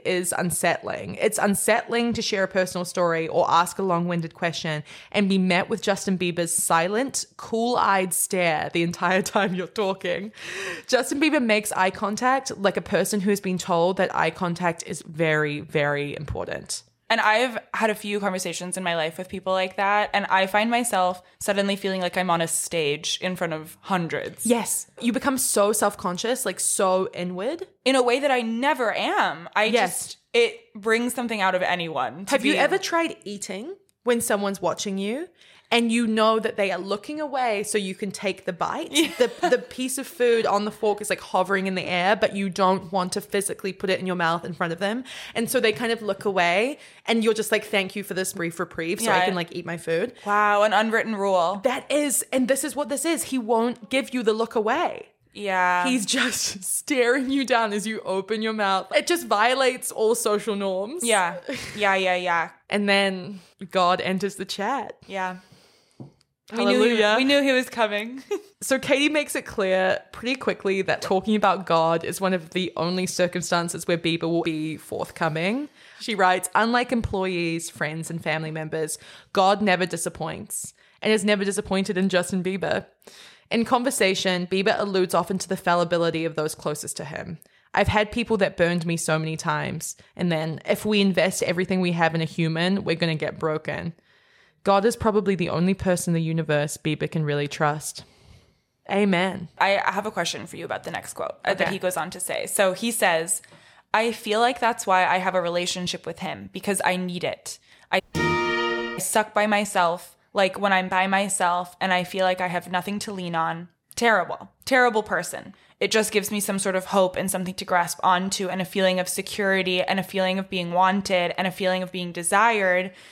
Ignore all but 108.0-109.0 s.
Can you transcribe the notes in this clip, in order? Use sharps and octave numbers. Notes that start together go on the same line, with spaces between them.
A#3 F4 A#4 D#5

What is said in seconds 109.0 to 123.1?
suck by myself. Like when I'm by myself and I feel like I have nothing to lean on. Terrible, terrible person. It just gives me some sort of hope and something to grasp onto and a feeling of security and a feeling of being wanted and a feeling of being desired.